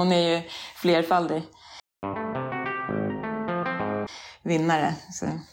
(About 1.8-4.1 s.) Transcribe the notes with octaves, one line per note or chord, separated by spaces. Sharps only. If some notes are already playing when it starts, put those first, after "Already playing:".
G2
A3
C3
F#4
G4
G#1
A#5
A3
F3
C4
G#2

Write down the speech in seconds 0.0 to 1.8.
Hon är ju flerfaldig